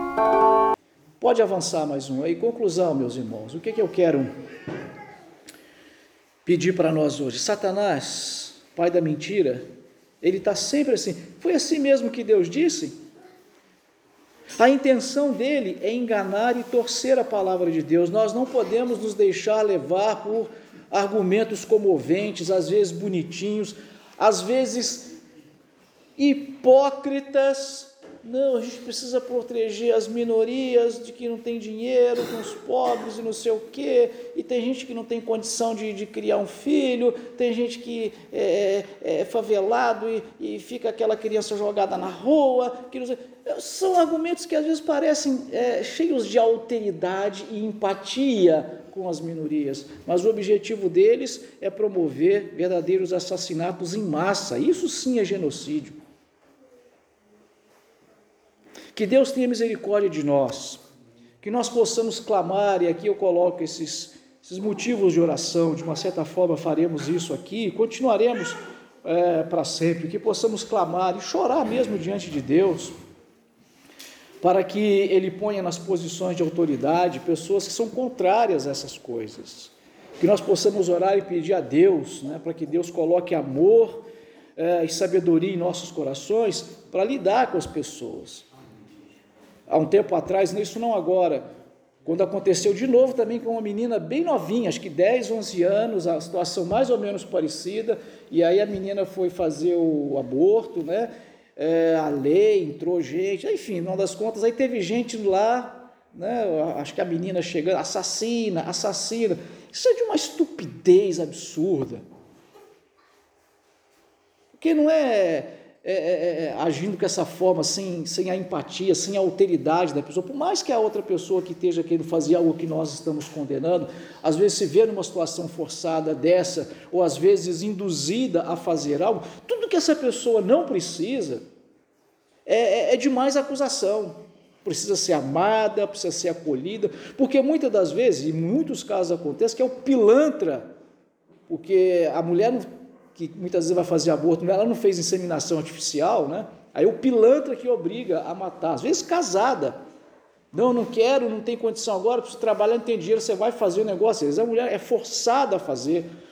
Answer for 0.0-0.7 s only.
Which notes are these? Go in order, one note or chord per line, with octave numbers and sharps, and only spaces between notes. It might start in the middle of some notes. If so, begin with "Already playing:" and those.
Already playing: C#4 F4
A3 G5
F#5
G4 G5
A3